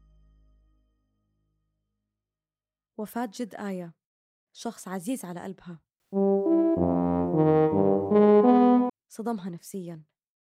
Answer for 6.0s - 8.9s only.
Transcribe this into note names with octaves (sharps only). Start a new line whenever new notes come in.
G3
E4
F2
D#3
G2
G#3
B3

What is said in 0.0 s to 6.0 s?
وفاة جد آية. شخص عزيز على قلبها